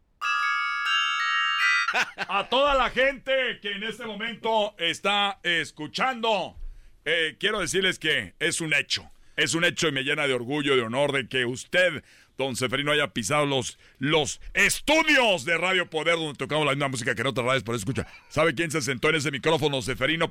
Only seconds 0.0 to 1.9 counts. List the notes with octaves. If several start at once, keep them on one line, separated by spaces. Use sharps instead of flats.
D6 D#6 F6 G#6 E7
G#6 C#7
E6 F6 G6 G#6 F7
A#6
F6 G6 A#6 B6 D7 D#7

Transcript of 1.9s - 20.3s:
A toda la gente que en este momento está escuchando, eh, quiero decirles que es un hecho. Es un hecho y me llena de orgullo, de honor de que usted, don Seferino, haya pisado los, los estudios de Radio Poder donde tocamos la misma música que en otras radios, por eso escucha. ¿Sabe quién se sentó en ese micrófono, Seferino?